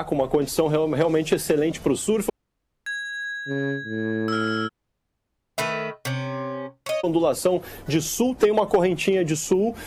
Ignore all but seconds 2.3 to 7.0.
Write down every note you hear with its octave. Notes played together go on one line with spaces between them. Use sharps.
G#6
C#3
A2
E6 F6
D#3 A3 B4 E5
C3 C#4
C#5 D#5